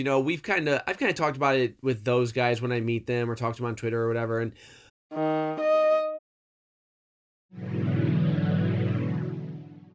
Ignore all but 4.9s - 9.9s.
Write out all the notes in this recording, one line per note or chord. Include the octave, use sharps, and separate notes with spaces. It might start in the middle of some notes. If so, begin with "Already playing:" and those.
D#3
D#5
G#2 B2 D3 E3 F#3